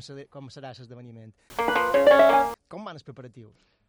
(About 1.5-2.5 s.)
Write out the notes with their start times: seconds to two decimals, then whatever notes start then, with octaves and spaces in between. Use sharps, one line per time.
1.59 A#3
1.68 B4
1.75 F3
1.94 C#3 C#5
2.06 C#4 D5
2.19 E5
2.29 A#3 G#5